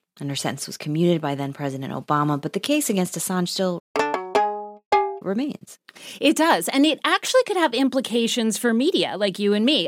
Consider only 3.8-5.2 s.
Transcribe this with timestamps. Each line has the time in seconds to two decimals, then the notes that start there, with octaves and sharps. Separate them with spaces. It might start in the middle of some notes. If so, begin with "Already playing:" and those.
3.96 D3 D4
4.14 F#3
4.35 G#3 G#4
4.92 G4 F5 G#5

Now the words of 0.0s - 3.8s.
and her sentence was commuted by then President Obama, but the case against Assange still